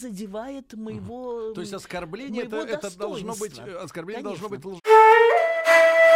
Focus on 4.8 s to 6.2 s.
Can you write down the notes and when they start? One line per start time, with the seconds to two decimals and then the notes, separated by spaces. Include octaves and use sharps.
4.86 A4
5.11 A#4
5.30 F5
5.37 E5
5.64 E5